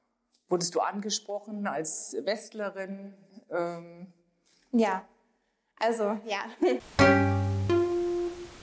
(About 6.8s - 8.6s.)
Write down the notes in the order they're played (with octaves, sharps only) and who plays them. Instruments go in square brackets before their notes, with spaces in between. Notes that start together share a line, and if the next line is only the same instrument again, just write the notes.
[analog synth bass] G2 [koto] C#4 G4
[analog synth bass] F4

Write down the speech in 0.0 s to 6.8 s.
Wurdest du angesprochen als Westlerin? Ähm ja, also ja,